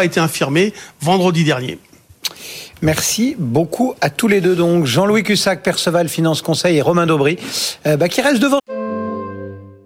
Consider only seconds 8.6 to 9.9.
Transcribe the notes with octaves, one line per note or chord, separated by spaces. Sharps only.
A3 C5
G2
G2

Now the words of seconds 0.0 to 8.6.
été infirmées vendredi dernier. Merci beaucoup à tous les deux. Donc Jean-Louis Cussac, Perceval Finance Conseil et Romain Daubry, euh, bah, qui reste devant